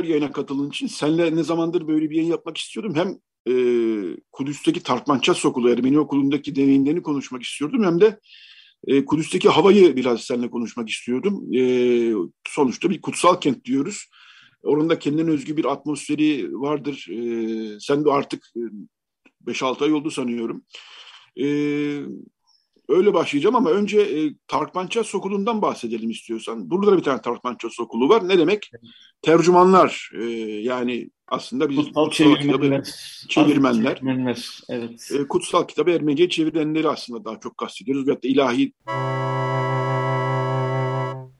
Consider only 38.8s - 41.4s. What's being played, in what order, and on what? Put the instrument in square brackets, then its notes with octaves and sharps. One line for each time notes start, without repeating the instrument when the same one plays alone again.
[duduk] C3 [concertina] E4 C#5 B5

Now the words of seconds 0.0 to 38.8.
yayına katıldığın için. Seninle ne zamandır böyle bir yayın yapmak istiyordum. Hem e, Kudüs'teki Tartmanças Okulu, Ermeni Okulu'ndaki deneyimlerini konuşmak istiyordum. Hem de e, Kudüs'teki havayı biraz seninle konuşmak istiyordum. E, sonuçta bir kutsal kent diyoruz. Orada kendine özgü bir atmosferi vardır. E, sen de artık e, 5-6 ay oldu sanıyorum. E, öyle başlayacağım ama önce e, Tarkmanças Okulu'ndan bahsedelim istiyorsan. Burada da bir tane Tarkmanças Okulu var. Ne demek? Tercümanlar e, yani aslında biz kutsal, kutsal çevirmenler, çevirmenler, çevirmenler evet. E, kutsal kitabı Ermenice'ye çevirenleri aslında daha çok kastediyoruz. Veyahut da ilahi